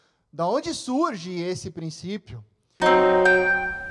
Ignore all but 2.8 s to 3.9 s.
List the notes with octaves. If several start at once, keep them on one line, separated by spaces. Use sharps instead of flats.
F#3 C4 D#4
G5